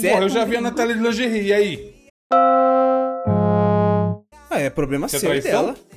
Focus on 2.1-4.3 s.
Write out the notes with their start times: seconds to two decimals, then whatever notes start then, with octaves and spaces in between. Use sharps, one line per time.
2.32 C4 C5 F5 E6
3.27 G#2 F3 G#3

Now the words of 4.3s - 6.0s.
Ah, é problema Você é seu traição? dela.